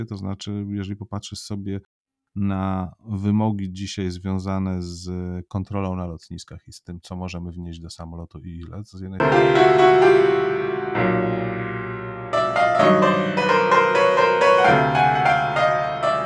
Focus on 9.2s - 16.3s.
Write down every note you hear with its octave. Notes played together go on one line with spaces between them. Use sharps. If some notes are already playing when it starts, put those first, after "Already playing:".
Already playing: D2 C3 E3 A3 A#4 C5
F4 G4
E4 F#4
E4 F#4
F4 G4
B1 A#2 F#3
D5 E5
D#5 F5
E5
G2 D#3 F#3 C#5 D#5
C5 D5
B4
A#4 C5
A#4 C5
B4 C#5
A#4 C5
B4 C#5
F#5
D2 C3 E3 A3 F5 G5
F#5 G#5
F#5
F5 G5
D#5 F5
D5 E5